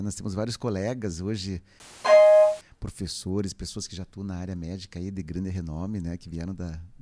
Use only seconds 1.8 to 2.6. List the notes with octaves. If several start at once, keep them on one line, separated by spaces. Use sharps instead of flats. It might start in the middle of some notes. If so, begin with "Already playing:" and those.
D#5 F5 G#5 C6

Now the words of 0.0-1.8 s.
Nós temos vários colegas hoje,